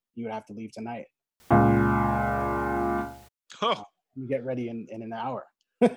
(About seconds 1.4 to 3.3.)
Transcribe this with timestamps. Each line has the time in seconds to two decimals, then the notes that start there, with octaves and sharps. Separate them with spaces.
1.51 C#2 A#2